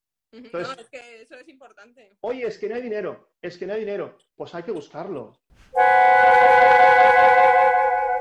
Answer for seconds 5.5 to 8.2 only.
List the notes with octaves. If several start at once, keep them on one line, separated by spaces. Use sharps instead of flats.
B4 C5 F#5 G#5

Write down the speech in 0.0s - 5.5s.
Entonces- no, es que eso es importante. Oye, es que no hay dinero, es que no hay dinero. Pues hay que buscarlo.